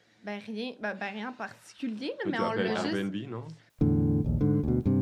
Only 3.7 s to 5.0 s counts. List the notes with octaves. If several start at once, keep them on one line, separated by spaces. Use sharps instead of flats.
E2 A2 D3
A#1 D#2
G#2 D3
D2 B2
G2 C3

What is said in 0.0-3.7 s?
Ben rien, ben, ben, rien en particulier, là, Mais on l'a juste. Airbnb, non